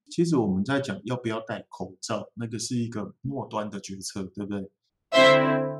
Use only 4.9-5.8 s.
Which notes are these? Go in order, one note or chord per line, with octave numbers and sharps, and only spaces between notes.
D3 C4 E4 C5 E5